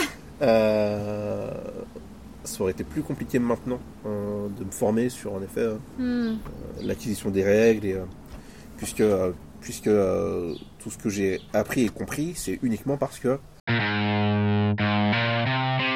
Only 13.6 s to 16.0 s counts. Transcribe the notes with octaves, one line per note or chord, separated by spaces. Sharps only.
A#2
G#2
G#2
A#2
C3
C3